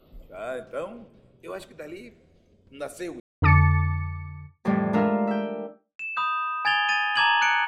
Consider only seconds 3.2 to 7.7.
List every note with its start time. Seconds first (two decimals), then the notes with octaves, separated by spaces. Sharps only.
3.42 F2 D3 A5 D6 A6 C#7
4.65 F2 A2 E3 G3
4.93 G#3 D4 F4 A#4 E5 F5
5.27 E5 G5
5.99 E7
6.17 B5 D#6 G6
6.65 G#5 G#6 A6 F7 G7
6.89 A6 D#7
7.16 A5 A#5 D6 G#6 D#7 F#7
7.41 F#6 C#7 D7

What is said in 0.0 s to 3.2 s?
Tá? Então, eu acho que dali nasceu